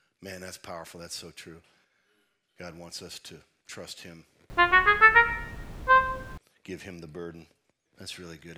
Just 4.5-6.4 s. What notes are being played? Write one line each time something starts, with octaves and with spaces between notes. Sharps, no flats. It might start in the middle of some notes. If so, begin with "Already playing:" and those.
F4
F#4
G#4
A4
A#4
C5